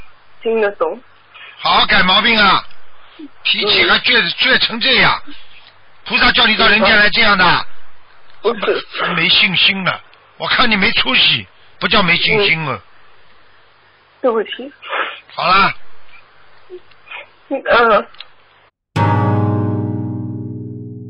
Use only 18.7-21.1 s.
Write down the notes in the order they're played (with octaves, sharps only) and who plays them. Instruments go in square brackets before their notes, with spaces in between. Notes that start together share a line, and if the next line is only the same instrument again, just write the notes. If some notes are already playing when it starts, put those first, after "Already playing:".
[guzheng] G#2 B2 F#3 G#3 D4 G4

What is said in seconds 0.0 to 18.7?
听得懂。好好改毛病啊！脾气还倔倔成这样，菩萨叫你到人间来这样的，不是还没信心呢。我看你没出息，不叫没信心了。对不起。好了，呃，